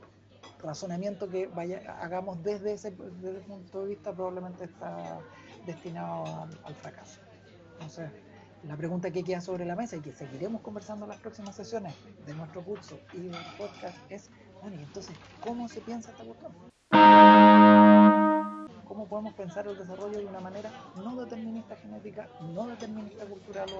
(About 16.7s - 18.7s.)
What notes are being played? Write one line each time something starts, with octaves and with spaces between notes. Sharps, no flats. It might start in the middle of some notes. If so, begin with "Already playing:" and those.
G#3 D#4 C5 A#5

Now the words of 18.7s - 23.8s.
¿Cómo podemos pensar el desarrollo de una manera no determinista genética, no determinista cultural o